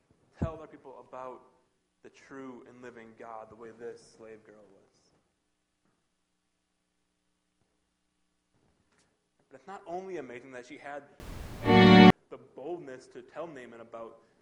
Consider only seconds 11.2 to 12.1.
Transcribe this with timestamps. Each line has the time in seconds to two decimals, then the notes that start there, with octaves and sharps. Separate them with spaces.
11.64 A2 F#3 A#3 D4 F#4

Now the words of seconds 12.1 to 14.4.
the boldness to tell Naaman about